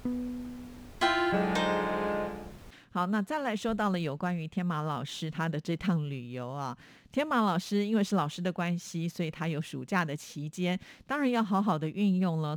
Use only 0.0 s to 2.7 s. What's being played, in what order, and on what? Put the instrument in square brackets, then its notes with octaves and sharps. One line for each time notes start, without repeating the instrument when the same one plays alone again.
[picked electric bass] B3
[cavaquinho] E4 G5 [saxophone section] F4
[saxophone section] D3 F3 G#3 [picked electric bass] F#3
[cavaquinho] D#4 C5